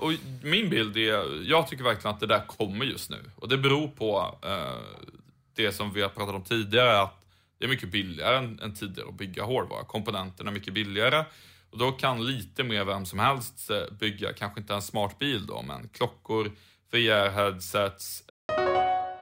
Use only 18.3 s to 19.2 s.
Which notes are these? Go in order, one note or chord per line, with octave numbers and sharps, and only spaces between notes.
D#5
F#4
C#5
F#5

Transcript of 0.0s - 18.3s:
och min bild är, jag tycker verkligen att det där kommer just nu. Och det beror på eh, det som vi har pratat om tidigare, att det är mycket billigare än, än tidigare att bygga hårdvara. Komponenterna är mycket billigare. Och då kan lite mer vem som helst eh, bygga, kanske inte en smart bil då, men klockor, VR-headsets,